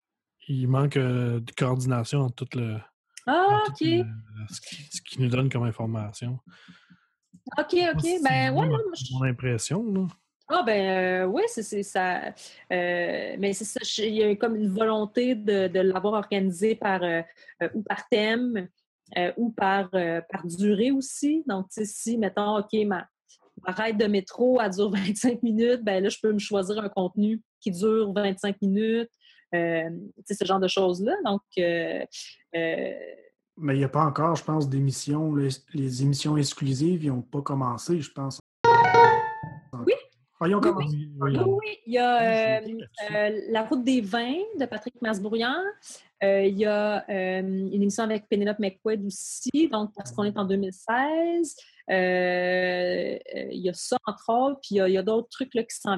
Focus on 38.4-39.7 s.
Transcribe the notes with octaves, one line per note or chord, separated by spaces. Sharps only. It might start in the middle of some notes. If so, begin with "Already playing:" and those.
A#4
A#5
F#5
A#4
A5